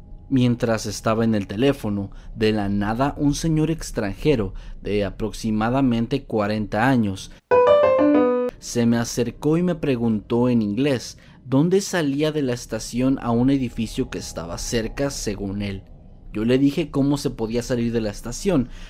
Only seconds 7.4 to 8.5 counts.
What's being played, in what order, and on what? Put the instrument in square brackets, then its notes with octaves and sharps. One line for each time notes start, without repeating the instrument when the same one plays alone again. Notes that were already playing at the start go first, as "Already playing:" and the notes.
[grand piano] B4
D5
C5
D4
B3